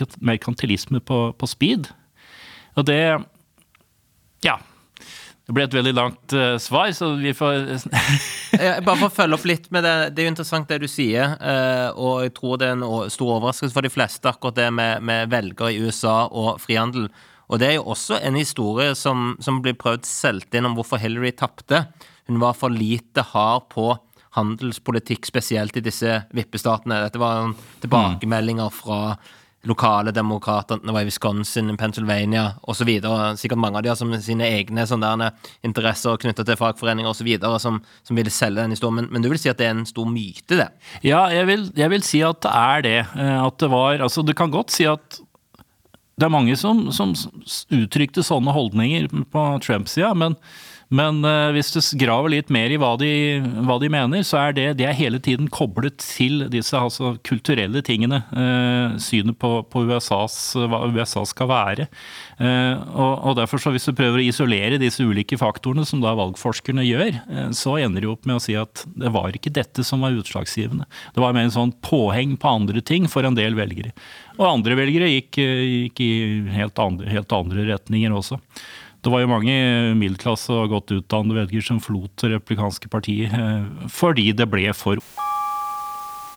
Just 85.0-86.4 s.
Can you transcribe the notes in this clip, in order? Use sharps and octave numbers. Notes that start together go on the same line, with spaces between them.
G#5 D6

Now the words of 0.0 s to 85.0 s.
merkantilisme på, på speed. Og det ja. Det ble et veldig langt uh, svar, så vi får Bare for å følge opp litt med det. Det er jo interessant det du sier, uh, og jeg tror det er en stor overraskelse for de fleste, akkurat det med, med velgere i USA og frihandel. Og det er jo også en historie som, som blir prøvd solgt inn om hvorfor Hillary tapte. Hun var for lite hard på handelspolitikk, spesielt i disse vippestatene. Dette var tilbakemeldinger fra lokale demokrater, det var i Wisconsin, Pennsylvania osv. Sikkert mange av de har sine egne sånne interesser knytta til fagforeninger osv. Som, som ville selge den historien. Men, men, du vil si at det er en stor myte, det? Ja, jeg vil, jeg vil si at det er det. Eh, at det var Altså, du kan godt si at det er mange som, som uttrykte sånne holdninger på Trumps sida, men, Men uh, hvis du graver litt mer i hva de, hva de, mener, så er det, det er hele tiden koblet til disse altså, kulturelle tingene. Uh, synet på, på USAs, hva USA skal være. Uh, og, og, derfor, så hvis du prøver å isolere disse ulike faktorene, som da valgforskerne gjør, så ender de opp med å si at det var ikke dette som var utslagsgivende. Det var mer en sånn påheng på andre ting for en del velgere. Og andre velgere gikk, gikk i helt andre, helt andre retninger også. Det var jo mange middelklasse og godt utdannede velgere som forlot det replikanske partiet eh, fordi det ble for